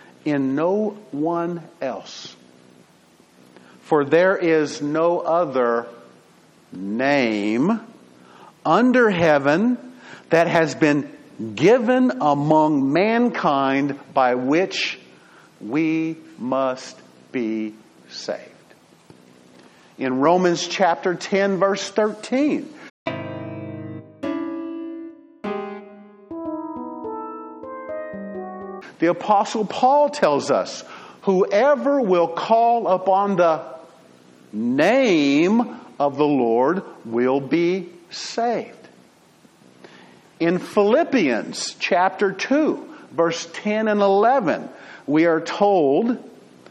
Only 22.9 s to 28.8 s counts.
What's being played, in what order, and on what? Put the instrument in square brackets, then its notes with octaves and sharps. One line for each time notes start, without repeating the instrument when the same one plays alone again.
[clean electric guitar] G#2 C3 D#3 C4 D#4 E4
[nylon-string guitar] C#4 E4 [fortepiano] D4
[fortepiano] G#3 G4 G#4 [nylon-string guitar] A3
[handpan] E4
D#4
B3
A4
C5
D#5
G3
F#4
G4